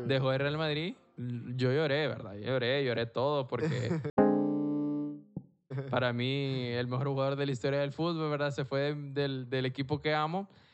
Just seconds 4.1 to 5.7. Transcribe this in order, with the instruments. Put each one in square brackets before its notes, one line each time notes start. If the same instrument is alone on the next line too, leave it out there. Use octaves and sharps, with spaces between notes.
[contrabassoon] D3 [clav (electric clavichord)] G#3 C4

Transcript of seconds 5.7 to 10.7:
para mí el mejor jugador de la historia del fútbol, ¿verdad? Se fue de- del, del equipo que amo.